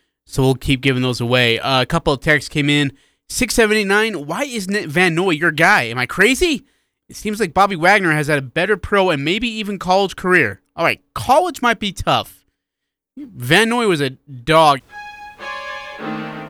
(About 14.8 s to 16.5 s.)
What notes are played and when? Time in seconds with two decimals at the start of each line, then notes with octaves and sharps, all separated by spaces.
14.92 G#5
15.40 C#5 D5 G#5 C6
16.01 D#3 A3 A#3 C4 D4 D#4